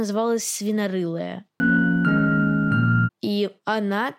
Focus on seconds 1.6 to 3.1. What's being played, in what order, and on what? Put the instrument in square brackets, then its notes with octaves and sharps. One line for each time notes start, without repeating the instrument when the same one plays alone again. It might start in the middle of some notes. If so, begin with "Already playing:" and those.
Already playing: [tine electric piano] F3 A#3 C#4 F#6
D#3 G#3 C#4 F6
A#2 F3 A#3 F6